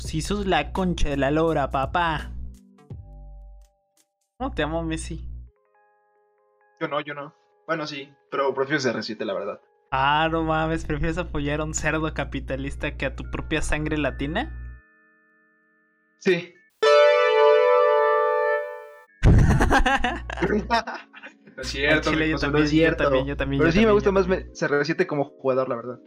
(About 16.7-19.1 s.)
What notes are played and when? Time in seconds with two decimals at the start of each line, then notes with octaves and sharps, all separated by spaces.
16.83 A4 B4 D5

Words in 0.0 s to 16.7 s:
Si sos la concha de la lora, papá. No te amo, Messi. Yo no, yo no. Bueno, sí, pero prefiero CR7, la verdad. Ah, no mames, ¿prefieres apoyar a un cerdo capitalista que a tu propia sangre latina? Sí.